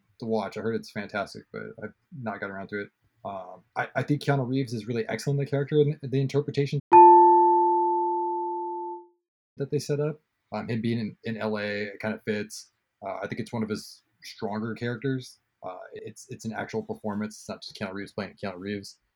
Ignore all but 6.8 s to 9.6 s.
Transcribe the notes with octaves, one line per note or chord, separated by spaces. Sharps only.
F4 A5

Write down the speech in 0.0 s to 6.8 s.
to watch. I heard it's fantastic, but I've not got around to it. Um, I, I think Keanu Reeves is really excellent in the character and the interpretation